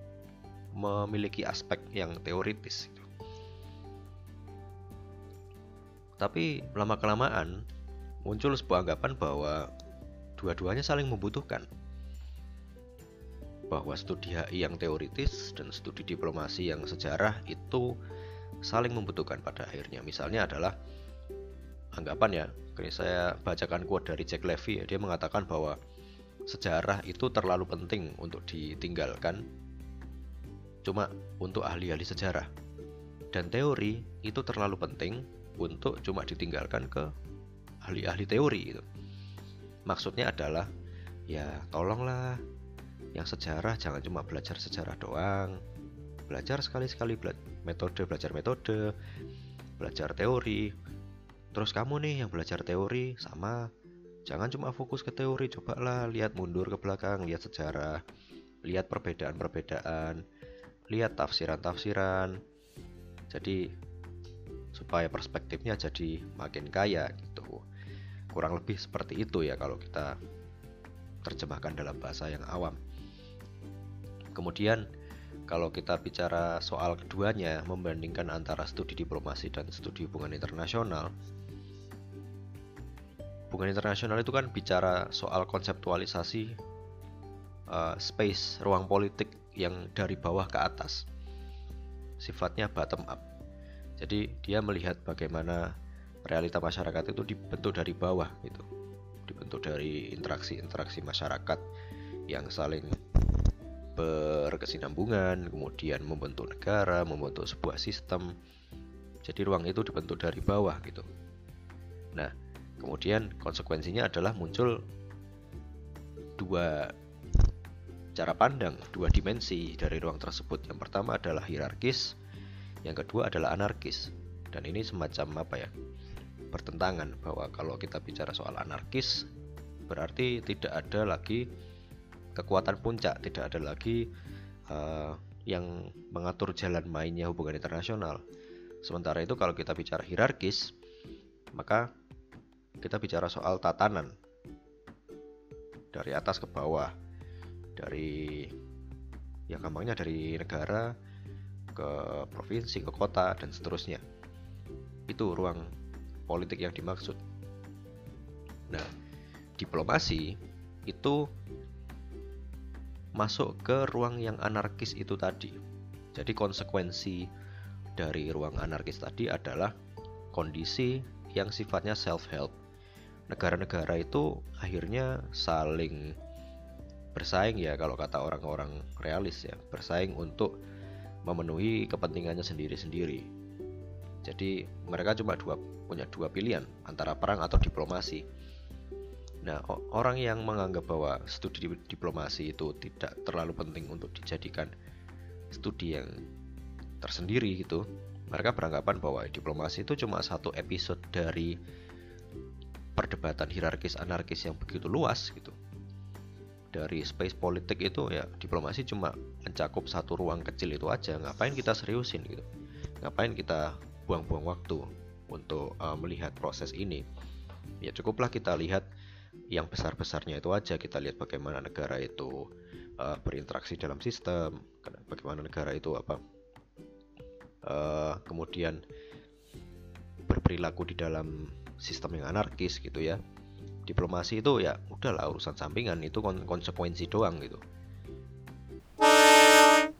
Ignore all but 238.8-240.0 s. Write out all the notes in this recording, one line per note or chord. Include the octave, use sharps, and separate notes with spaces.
D4 D#4 A4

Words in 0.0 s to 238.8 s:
memiliki aspek yang teoritis gitu. tapi lama kelamaan muncul sebuah anggapan bahwa dua-duanya saling membutuhkan bahwa studi HI yang teoritis dan studi diplomasi yang sejarah itu saling membutuhkan pada akhirnya. Misalnya adalah anggapan ya, ini saya bacakan quote dari Jack Levy ya, dia mengatakan bahwa sejarah itu terlalu penting untuk ditinggalkan cuma untuk ahli-ahli sejarah. Dan teori itu terlalu penting untuk cuma ditinggalkan ke ahli-ahli teori gitu. Maksudnya adalah ya tolonglah yang sejarah jangan cuma belajar sejarah doang. Belajar sekali-sekali bela metode belajar metode belajar teori. Terus kamu nih yang belajar teori sama jangan cuma fokus ke teori cobalah lihat mundur ke belakang lihat sejarah lihat perbedaan-perbedaan lihat tafsiran-tafsiran. Jadi supaya perspektifnya jadi makin kaya gitu. Kurang lebih seperti itu ya kalau kita terjemahkan dalam bahasa yang awam Kemudian kalau kita bicara soal keduanya membandingkan antara studi diplomasi dan studi hubungan internasional hubungan internasional itu kan bicara soal konseptualisasi uh, space ruang politik yang dari bawah ke atas. Sifatnya bottom up. Jadi dia melihat bagaimana realita masyarakat itu dibentuk dari bawah gitu. Dibentuk dari interaksi-interaksi masyarakat yang saling berkesinambungan, kemudian membentuk negara, membentuk sebuah sistem. Jadi ruang itu dibentuk dari bawah gitu. Nah, kemudian konsekuensinya adalah muncul dua cara pandang, dua dimensi dari ruang tersebut. Yang pertama adalah hierarkis, yang kedua adalah anarkis. Dan ini semacam apa ya? Pertentangan bahwa kalau kita bicara soal anarkis berarti tidak ada lagi kekuatan puncak, tidak ada lagi uh, yang mengatur jalan mainnya hubungan internasional. Sementara itu kalau kita bicara hierarkis, maka kita bicara soal tatanan dari atas ke bawah, dari ya gampangnya dari negara ke provinsi, ke kota dan seterusnya. Itu ruang politik yang dimaksud. Nah, diplomasi itu masuk ke ruang yang anarkis itu tadi. Jadi konsekuensi dari ruang anarkis tadi adalah kondisi yang sifatnya self-help. Negara-negara itu akhirnya saling bersaing ya kalau kata orang-orang realis ya, bersaing untuk memenuhi kepentingannya sendiri-sendiri. Jadi mereka cuma dua punya dua pilihan antara perang atau diplomasi. Nah, orang yang menganggap bahwa studi diplomasi itu tidak terlalu penting untuk dijadikan studi yang tersendiri gitu, mereka beranggapan bahwa diplomasi itu cuma satu episode dari perdebatan hierarkis anarkis yang begitu luas gitu. Dari space politik itu ya diplomasi cuma mencakup satu ruang kecil itu aja. Ngapain kita seriusin gitu? Ngapain kita buang-buang waktu untuk uh, melihat proses ini? Ya cukuplah kita lihat yang besar-besarnya itu aja kita lihat bagaimana negara itu uh, berinteraksi dalam sistem, bagaimana negara itu apa uh, kemudian berperilaku di dalam sistem yang anarkis gitu ya. Diplomasi itu ya udahlah urusan sampingan itu konsekuensi doang gitu.